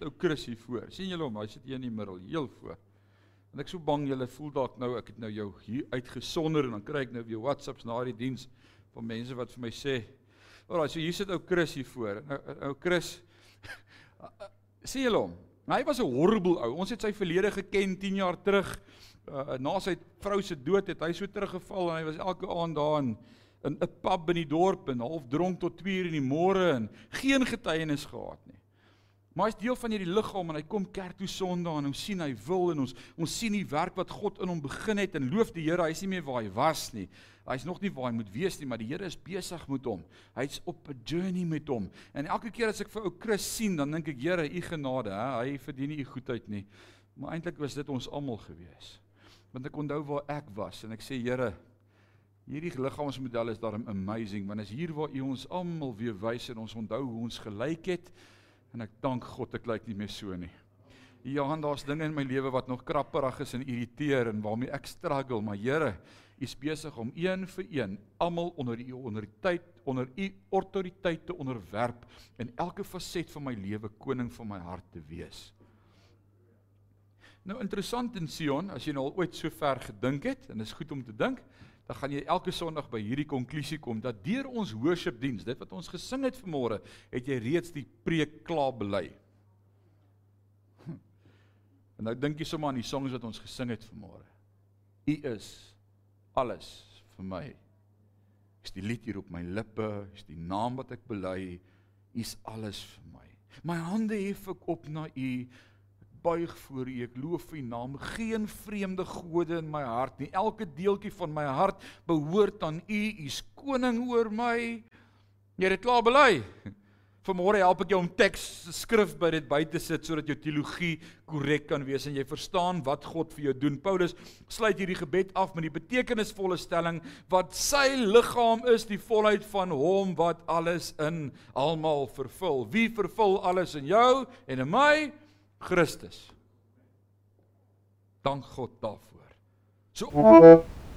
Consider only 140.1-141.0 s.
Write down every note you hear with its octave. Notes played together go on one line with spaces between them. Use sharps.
D3
A3
E4
E3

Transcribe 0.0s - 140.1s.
ou Chris hier voor. sien julle hom? Hy sit hier in die middel, heel voor. En ek so bang julle voel dalk nou ek het nou jou hier uitgesonder en dan kry ek nou weer WhatsApps na die diens van mense wat vir my sê, "Alraai, so hier sit ou Chris hier voor." Nou ou Chris sien julle hom? Hy was 'n horrible ou. Ons het sy verlede geken 10 jaar terug uh, na sy vrou se dood het hy so teruggeval en hy was elke aand daar in 'n 'n pub in die dorp en half dronk tot 2 uur in die môre en geen getuienis gehad nie. Maar hy's deel van hierdie liggaam en hy kom kerk toe Sondag en ons sien hy wil en ons ons sien die werk wat God in hom begin het en loof die Here, hy's nie meer waar hy was nie. Hy's nog nie waar hy moet wees nie, maar die Here is besig met hom. Hy's op 'n journey met hom. En elke keer as ek vir ou Chris sien, dan dink ek, Here, u genade, hè? hy verdien nie u goedheid nie. Maar eintlik was dit ons almal gewees want ek onthou waar ek was en ek sê Here hierdie liggaamsmodel is daarom amazing want is hier waar U ons almal weer wys en ons onthou hoe ons gelyk het en ek dank God ek lyk nie meer so nie Ja, daar's dinge in my lewe wat nog krapperig is en irriteer en waarmee ek struggle, maar Here, U is besig om een vir een almal onder U onderteit, onder U autoriteit te onderwerp en elke faset van my lewe koning van my hart te wees. Nou interessant in Sion, as jy nou al ooit so ver gedink het en dit is goed om te dink, dan gaan jy elke Sondag by hierdie konklusie kom dat deur ons worship diens, dit wat ons gesing het vanmôre, het jy reeds die preek klaar bely. Hm. En nou dink jy sommer aan die songs wat ons gesing het vanmôre. U is alles vir my. Is die lied hier op my lippe, is die naam wat ek bely, is alles vir my. My hande hef ek op na U buig voor U. Ek loof U naam. Geen vreemde gode in my hart nie. Elke deeltjie van my hart behoort aan U. U is koning oor my. Jy het klaar bely. Vanmôre help ek jou om teks skrif by dit by te sit sodat jou teologie korrek kan wees en jy verstaan wat God vir jou doen. Paulus sluit hierdie gebed af met die betekenisvolle stelling wat sy liggaam is die volheid van hom wat alles in almal vervul. Wie vervul alles in jou en in my? Christus. Dank God daarvoor. So